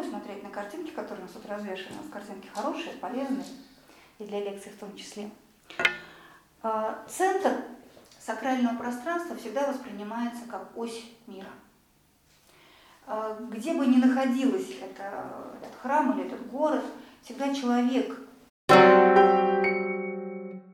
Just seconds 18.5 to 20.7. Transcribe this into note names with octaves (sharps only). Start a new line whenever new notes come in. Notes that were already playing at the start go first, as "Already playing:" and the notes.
F#3 G3 C4 F#4 E6
G4 G5
C#7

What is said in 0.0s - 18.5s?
смотреть на картинки, которые у нас тут развешаны. У нас картинки хорошие, полезные, и для лекций в том числе. А, центр сакрального пространства всегда воспринимается как ось мира. Где бы ни находилась это, этот храм или этот город, всегда человек,